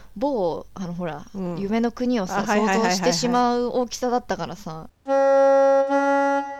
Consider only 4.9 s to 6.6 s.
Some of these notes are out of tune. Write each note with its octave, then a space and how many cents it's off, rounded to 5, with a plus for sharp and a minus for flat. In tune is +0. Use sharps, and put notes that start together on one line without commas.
C#4 -25
C#4 +10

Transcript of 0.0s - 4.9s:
某あのほら、うん。夢の国をさ想像してしまう大きさだったからさ。